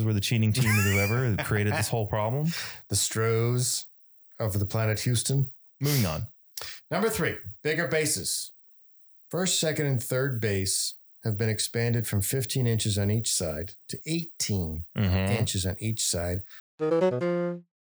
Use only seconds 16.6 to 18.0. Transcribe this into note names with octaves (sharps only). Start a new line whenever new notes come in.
D#3
E3
F#3
B2
F3